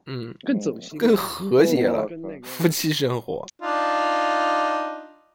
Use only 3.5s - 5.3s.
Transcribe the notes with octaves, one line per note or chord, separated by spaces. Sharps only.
D4 D#4 F4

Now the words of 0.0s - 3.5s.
嗯，更走心，更和谐了跟那个夫妻生活。